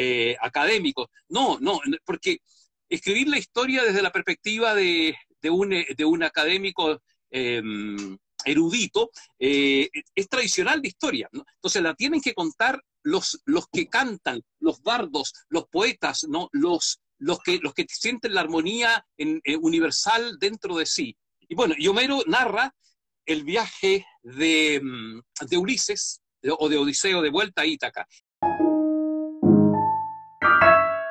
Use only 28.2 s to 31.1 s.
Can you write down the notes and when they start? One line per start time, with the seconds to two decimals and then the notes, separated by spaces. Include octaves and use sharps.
28.43 G#5
28.59 D#4
29.43 G#2 D#3
29.73 A5
30.42 D6 D#6 F6 G6 B6
30.61 E5 C#6 E6 G#6 B6 E7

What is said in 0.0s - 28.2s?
académicos. No, no, porque escribir la historia desde la perspectiva de, de, un, de un académico em, erudito, eh, es tradicional de historia. Entonces la tienen que contar los, los que cantan, los bardos, los poetas, ¿no? los, los, que, los que sienten la armonía en, eh, universal dentro de sí. Y bueno, y Homero narra el viaje de, mm, de Ulises, o de Odiseo de vuelta a Ítaca.